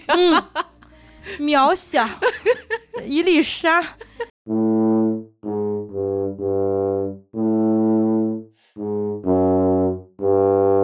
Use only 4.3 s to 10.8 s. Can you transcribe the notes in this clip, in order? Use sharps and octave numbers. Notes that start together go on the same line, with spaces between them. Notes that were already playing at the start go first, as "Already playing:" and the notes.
A2
G#2
G2
G2
A2
G#2
F#2
G2